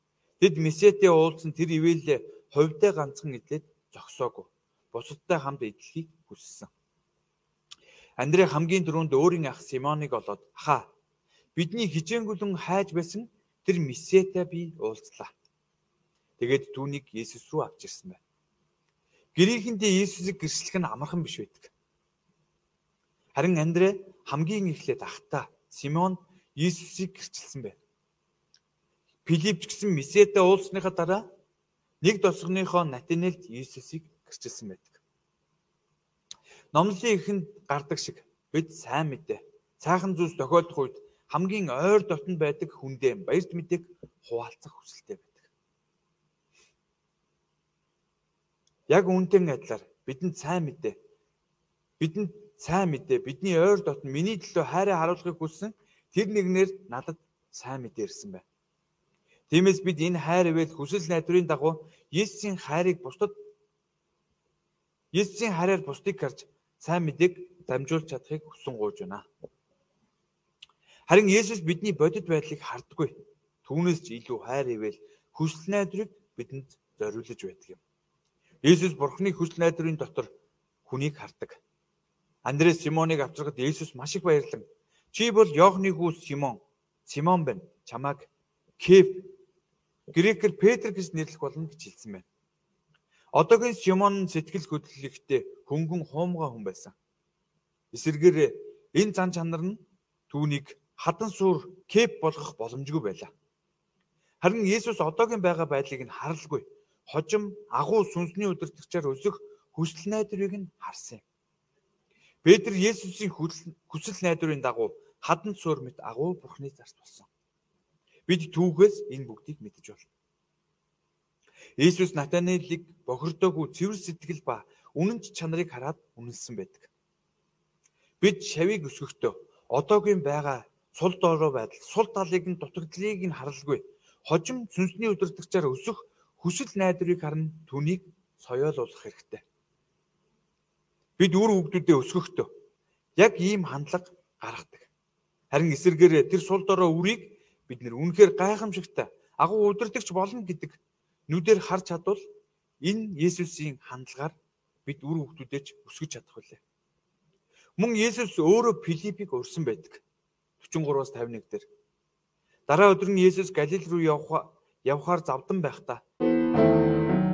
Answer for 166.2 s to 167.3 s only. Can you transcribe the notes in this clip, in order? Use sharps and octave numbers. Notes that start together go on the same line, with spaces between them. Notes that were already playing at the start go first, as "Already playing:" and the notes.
Already playing: E3 B3 F#4 A4 C5
E2 D#3 A3 C4 E4
D#3 F#3